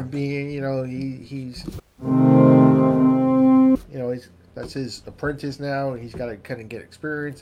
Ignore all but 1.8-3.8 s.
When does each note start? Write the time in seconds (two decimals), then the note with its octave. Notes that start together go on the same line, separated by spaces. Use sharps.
2.05 C3 D#3 A3 C4
2.98 C4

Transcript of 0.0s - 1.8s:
of being you know he he's